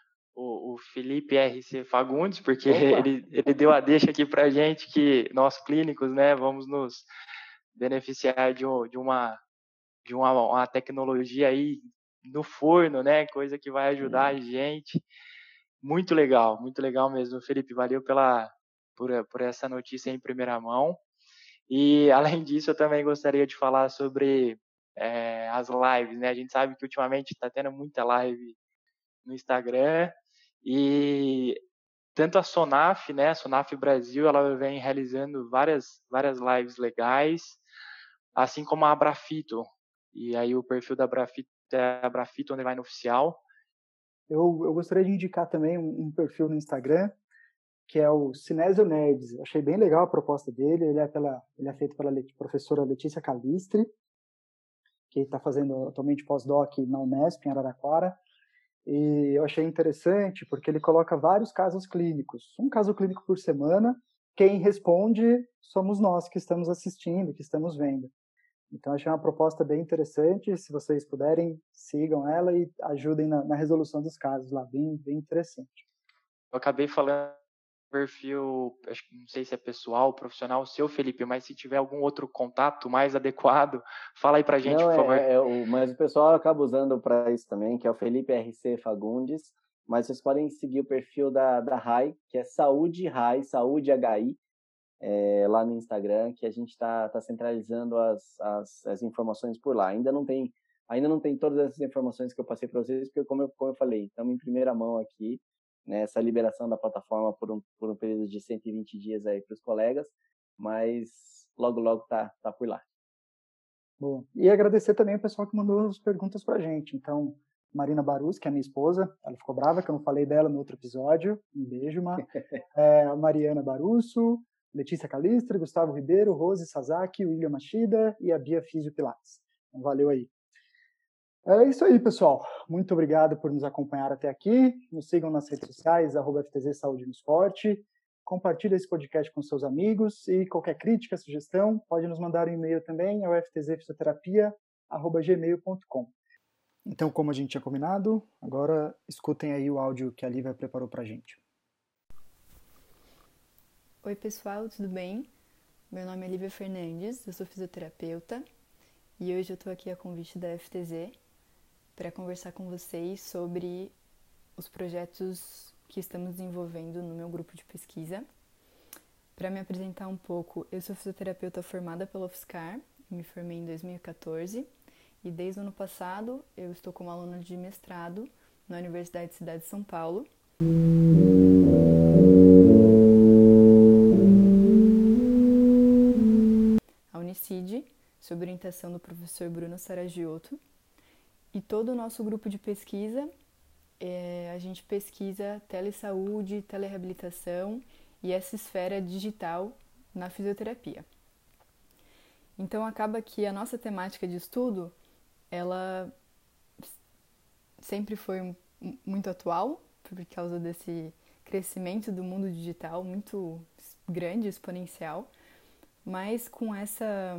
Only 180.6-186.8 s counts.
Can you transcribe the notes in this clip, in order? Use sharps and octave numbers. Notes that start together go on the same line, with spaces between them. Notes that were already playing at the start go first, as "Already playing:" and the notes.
Already playing: E3
F#2
E2
F#2
A2
G3
A3
B3
A3